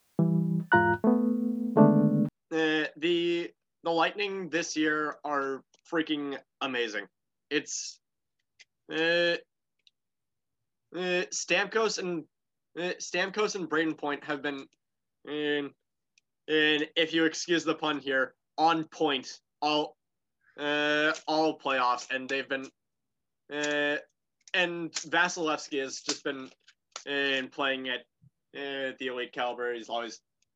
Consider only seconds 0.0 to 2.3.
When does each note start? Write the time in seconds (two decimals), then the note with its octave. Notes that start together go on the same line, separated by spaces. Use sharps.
0.19 E3 G3
0.72 E2 G#2 F4 A#5 F#6
1.04 A3 B3
1.76 D3 D#3 G#3 A3 B3 D4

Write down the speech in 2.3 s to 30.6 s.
the the Lightning this year are freaking amazing. It's uh, uh Stamkos and Stamkos and Brayden Point have been, in, in if you excuse the pun here, on point all uh all playoffs, and they've been uh and Vasilevskiy has just been in playing at uh, the elite caliber he's always